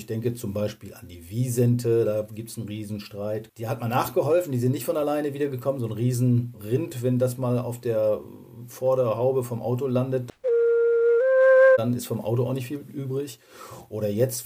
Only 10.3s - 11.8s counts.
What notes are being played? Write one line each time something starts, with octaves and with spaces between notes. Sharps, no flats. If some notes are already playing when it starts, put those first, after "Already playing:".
C5
A#4
C5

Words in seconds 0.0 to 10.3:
denke zum Beispiel an die Wiesente, da gibt es einen Riesenstreit. Die hat man nachgeholfen, die sind nicht von alleine wiedergekommen. So ein Riesenrind, wenn das mal auf der vor der Haube vom Auto landet,